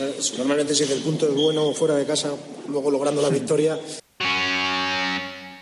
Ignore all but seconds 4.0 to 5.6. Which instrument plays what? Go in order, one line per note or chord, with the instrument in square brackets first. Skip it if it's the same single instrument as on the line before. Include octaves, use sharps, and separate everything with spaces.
[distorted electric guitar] F#3 C#4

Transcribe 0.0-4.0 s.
Normalmente si el punto es bueno fuera de casa, luego logrando la victoria,